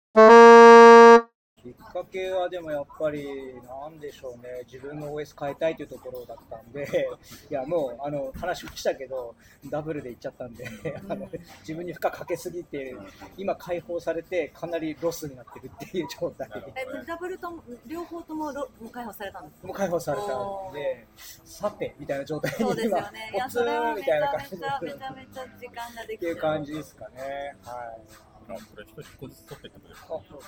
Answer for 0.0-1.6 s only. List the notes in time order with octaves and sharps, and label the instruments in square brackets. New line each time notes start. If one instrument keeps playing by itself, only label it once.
[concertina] A3
A#3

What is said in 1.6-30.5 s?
きっかけはでもやっぱり、なんでしょうね。自分の OS 変えたいというところだったんで、いや、もう、あの、話もしたけど、ダブルで行っちゃったんで、あの、自分に負荷かけすぎて、今解放されて、かなりロスになってるっていう状態。え、ダブルとも、両方ともロもう解放されたんですか？もう解放されたんで、さて、みたいな状態そうですに今、よね。いや、それはンみたいめちゃな感じでめちゃ、めちゃめちゃ時間ができてるっていう感じですかね。はい。あ、これ一人一個ずつ取ってってことですあか、